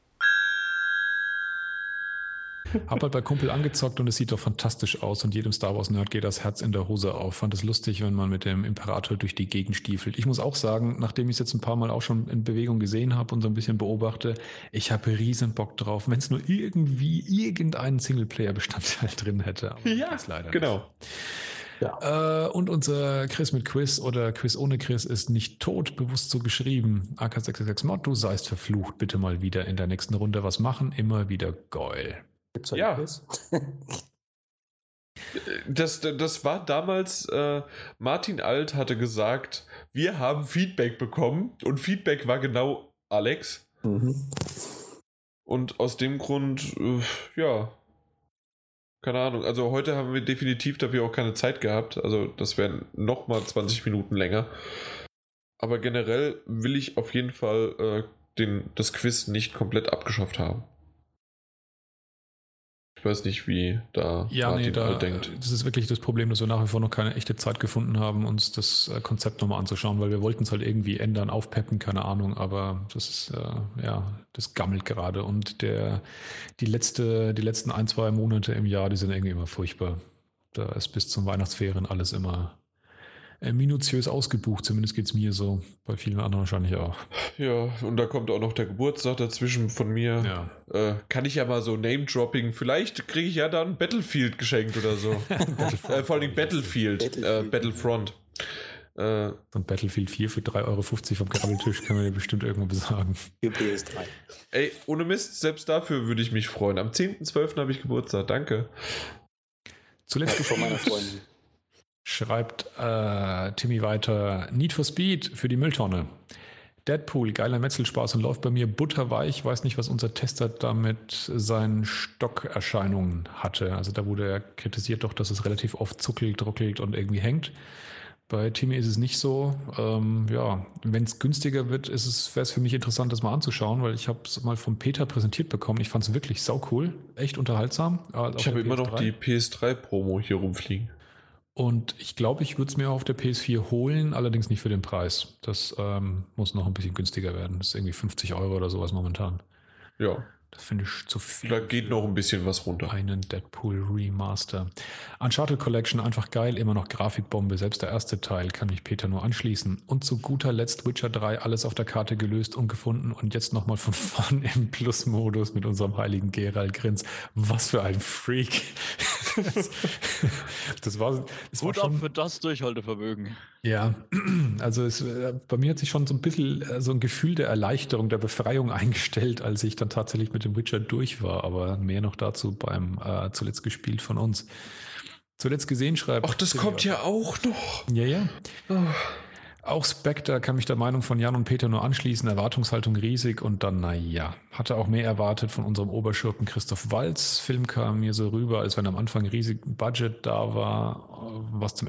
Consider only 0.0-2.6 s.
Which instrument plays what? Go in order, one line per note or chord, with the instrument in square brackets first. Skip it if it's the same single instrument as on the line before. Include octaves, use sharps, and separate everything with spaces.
[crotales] F6 G6 G#6